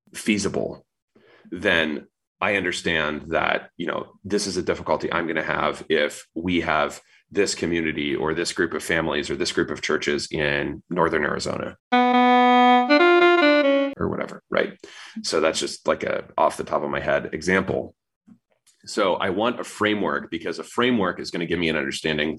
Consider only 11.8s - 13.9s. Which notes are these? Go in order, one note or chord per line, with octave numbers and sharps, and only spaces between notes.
B3
B3
D4
F4
F4
F4
D4
C#4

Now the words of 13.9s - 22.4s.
or whatever, right? So that's just like a off the top of my head example. So I want a framework because a framework is going to give me an understanding